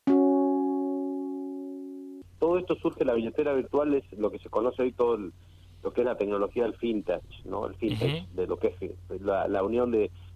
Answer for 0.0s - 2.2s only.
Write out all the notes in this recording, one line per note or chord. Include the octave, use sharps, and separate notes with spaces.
C#4 F#4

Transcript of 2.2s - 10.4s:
todo esto surge, la billetera virtual es lo que se conoce hoy todo lo que es la tecnología del fintech, ¿no? El fintech, de lo que es la, unión de,